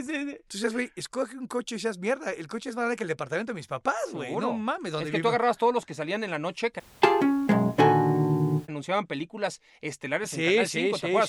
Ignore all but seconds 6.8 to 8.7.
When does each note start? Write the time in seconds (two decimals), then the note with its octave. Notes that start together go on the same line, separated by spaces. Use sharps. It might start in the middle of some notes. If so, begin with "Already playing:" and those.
7.03 F4 G4 G#4 A5
7.22 C#4
7.49 B1 F#2 G#3
7.78 A#2 D3 D#3 F#4 A4 G#5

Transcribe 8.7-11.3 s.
anunciaban películas estelares en Canal sí, 5, ¿te sí, acuerdas?